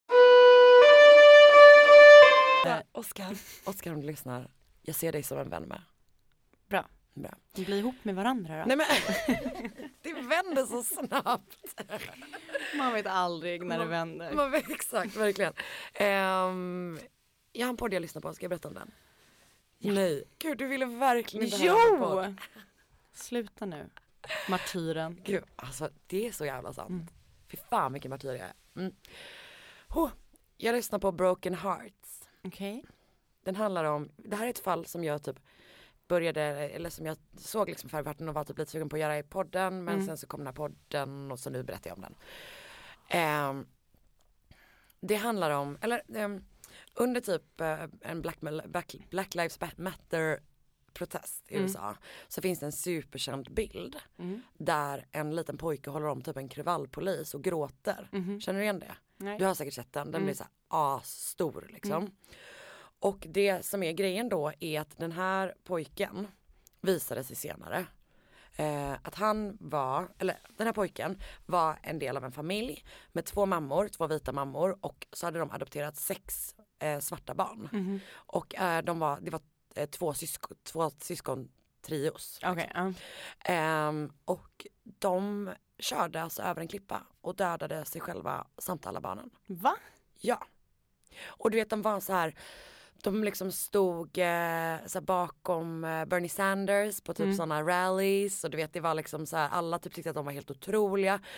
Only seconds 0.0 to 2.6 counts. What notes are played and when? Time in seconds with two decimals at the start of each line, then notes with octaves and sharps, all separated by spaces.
0.11 B4
0.82 D5
1.51 D5
1.87 D5
2.22 C5